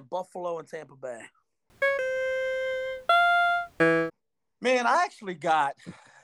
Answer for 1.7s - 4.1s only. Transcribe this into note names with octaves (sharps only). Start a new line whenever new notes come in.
C#5
C5
F5
E3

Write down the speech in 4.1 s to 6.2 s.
Man, I actually got